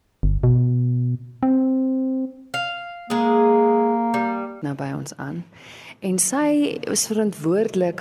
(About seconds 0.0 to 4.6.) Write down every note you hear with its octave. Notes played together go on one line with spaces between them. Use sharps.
G1
B2
C4
F5
G#3 A#3 G#4
G3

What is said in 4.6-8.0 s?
nou by ons aan. En sy is verantwoordelik